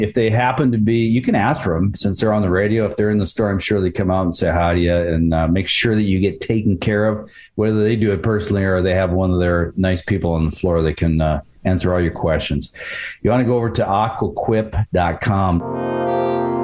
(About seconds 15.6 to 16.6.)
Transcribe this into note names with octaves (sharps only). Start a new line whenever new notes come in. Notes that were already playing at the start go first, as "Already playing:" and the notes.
Already playing: F2 C3 F3 A#3
D#4
G4